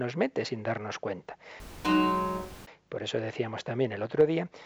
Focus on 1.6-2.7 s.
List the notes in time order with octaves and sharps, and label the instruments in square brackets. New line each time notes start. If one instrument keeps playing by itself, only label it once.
[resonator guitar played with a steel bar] F#3 G#3 D#4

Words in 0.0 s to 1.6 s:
nos mete sin darnos cuenta.